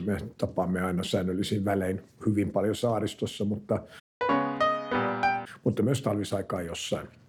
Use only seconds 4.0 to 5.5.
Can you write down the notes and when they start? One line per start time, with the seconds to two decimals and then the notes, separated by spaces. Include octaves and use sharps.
4.21 B4
4.29 C#3 G#3 B3 C#5
4.60 D#5
4.91 A#2 G3 B3
5.23 G5